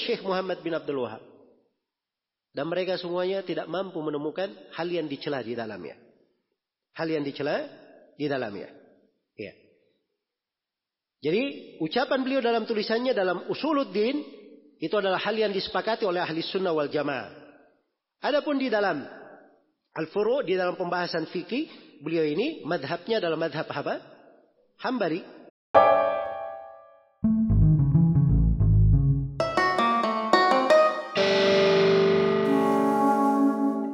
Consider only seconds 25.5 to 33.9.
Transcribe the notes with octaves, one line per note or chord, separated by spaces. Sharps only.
C#5 D5 E5 G5 G#5 D6
A3
G#1
D#3
C#3
E3
C#3
A1
G#1
C#3
E5
F#4
A#3
A3
F#4
C4
D#5
A3 G4 D5
C#4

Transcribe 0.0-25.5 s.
Syekh Muhammad bin Abdul Wahab. Dan mereka semuanya tidak mampu menemukan hal yang dicela di dalamnya. Hal yang dicela di dalamnya. Ya. Jadi ucapan beliau dalam tulisannya dalam usuluddin itu adalah hal yang disepakati oleh ahli sunnah wal jamaah. Adapun di dalam al-furu di dalam pembahasan fikih beliau ini madhabnya dalam madhab apa? Hambari.